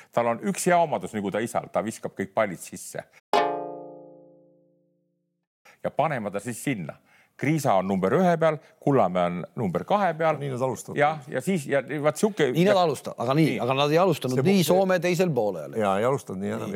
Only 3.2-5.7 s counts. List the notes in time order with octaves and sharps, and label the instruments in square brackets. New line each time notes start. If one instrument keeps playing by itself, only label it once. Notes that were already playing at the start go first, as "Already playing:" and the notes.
[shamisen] D3 F3 G#4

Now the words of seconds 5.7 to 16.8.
ja paneme ta siis sinna Kriisa on number ühe peal, Kullamäe on number kahe peal. nii nad alustavad. jah, ja siis ja vaat sihuke. nii nad alustavad, aga nii, nii., aga nad ei alustanud see, nii Soome teisel poolel. ja ei alustanud nii, nii.